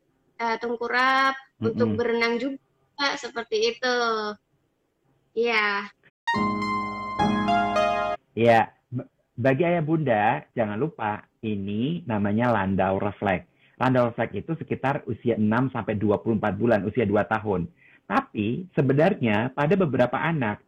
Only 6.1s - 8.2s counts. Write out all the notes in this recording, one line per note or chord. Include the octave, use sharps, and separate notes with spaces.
A#5
A#1 G#2 G#3 C6
C6
A#1 G#2 G#3 G#5
F5
D#5